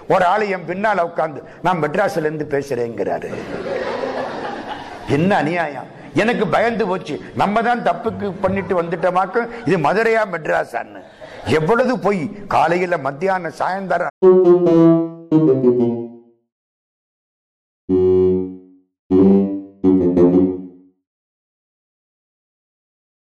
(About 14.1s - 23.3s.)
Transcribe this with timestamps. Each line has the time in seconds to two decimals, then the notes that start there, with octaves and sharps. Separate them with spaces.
14.22 F#3
14.44 F3
14.66 E3
15.31 D#3
15.46 C3
15.63 B2
15.79 A#2
17.89 F#2
19.11 F#2
19.19 G2
19.84 F#2
20.00 F2
20.16 F2
20.32 F#2